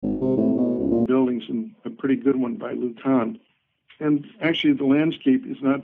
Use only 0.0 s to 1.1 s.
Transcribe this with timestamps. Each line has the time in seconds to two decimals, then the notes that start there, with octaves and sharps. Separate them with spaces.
0.02 G#1
0.21 C3
0.37 A2
0.57 B2
0.79 C#2
0.91 A#2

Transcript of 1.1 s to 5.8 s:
buildings and a pretty good one by Lou Kahn. And actually, the landscape is not